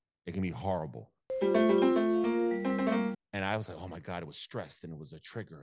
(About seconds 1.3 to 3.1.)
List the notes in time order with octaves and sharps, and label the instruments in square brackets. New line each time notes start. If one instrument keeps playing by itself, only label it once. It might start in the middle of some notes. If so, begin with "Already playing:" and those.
Already playing: [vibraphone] C5
[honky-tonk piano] G3 [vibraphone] F4
[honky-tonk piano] A3
[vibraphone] F4
[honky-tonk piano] G3
[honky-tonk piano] C4 [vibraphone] F4
[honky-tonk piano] A3 [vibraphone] F4
[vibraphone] F5
[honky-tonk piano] A#3
[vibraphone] A#4
G3
[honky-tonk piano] C4
[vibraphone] G3
[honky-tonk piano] C4
[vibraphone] G3 [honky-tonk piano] A3 A#3